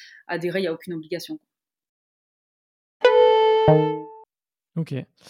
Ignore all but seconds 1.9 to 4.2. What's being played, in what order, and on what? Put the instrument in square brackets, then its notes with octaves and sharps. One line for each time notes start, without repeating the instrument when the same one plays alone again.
[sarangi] A4 [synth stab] B4
[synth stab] D#3